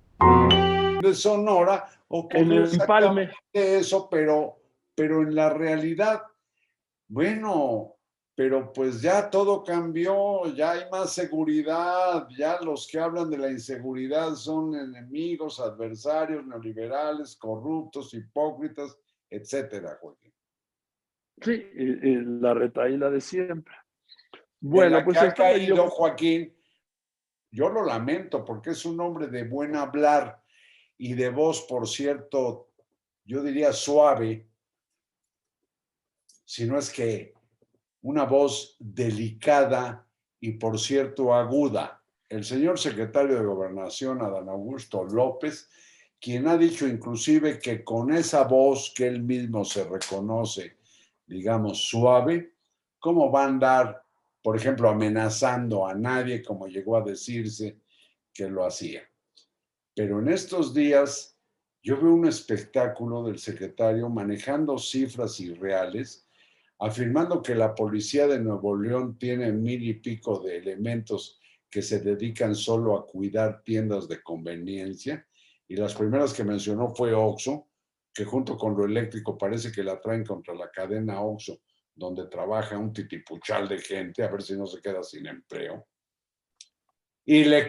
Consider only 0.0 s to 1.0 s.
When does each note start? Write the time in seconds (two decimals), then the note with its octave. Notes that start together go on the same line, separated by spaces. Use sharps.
0.21 F2 B2 F#4 A#5 C6
0.51 G4 F#7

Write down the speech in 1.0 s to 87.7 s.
de Sonora, ocurrió En el Empalme. eso, pero, pero en la realidad, bueno, pero pues ya todo cambió, ya hay más seguridad, ya los que hablan de la inseguridad son enemigos, adversarios, neoliberales, corruptos, hipócritas, etcétera, Joaquín. Sí, y- y la retaíla de siempre. En Bueno, la pues que ha caído yo- Joaquín, yo lo lamento porque es un hombre de buen hablar y de voz, por cierto, yo diría suave, si no es que una voz delicada y, por cierto, aguda. El señor secretario de Gobernación, Adán Augusto López, quien ha dicho inclusive que con esa voz que él mismo se reconoce, digamos, suave, ¿cómo va a andar, por ejemplo, amenazando a nadie, como llegó a decirse que lo hacía? Pero en estos días yo veo un espectáculo del secretario manejando cifras irreales, afirmando que la policía de Nuevo León tiene mil y pico de elementos que se dedican solo a cuidar tiendas de conveniencia. Y las primeras que mencionó fue Oxxo, que junto con lo eléctrico parece que la traen contra la cadena Oxxo, donde trabaja un titipuchal de gente, a ver si no se queda sin empleo. Y le